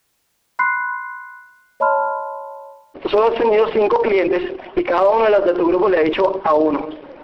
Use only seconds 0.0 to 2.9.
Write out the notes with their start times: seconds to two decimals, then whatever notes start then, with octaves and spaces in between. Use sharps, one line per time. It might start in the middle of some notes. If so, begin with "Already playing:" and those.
0.59 B5 C6 F#6 C7
1.80 C#5 D#5 A5 B5 C6 F6